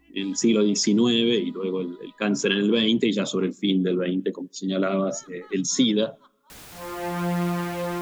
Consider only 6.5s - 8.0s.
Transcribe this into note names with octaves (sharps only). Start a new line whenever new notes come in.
F3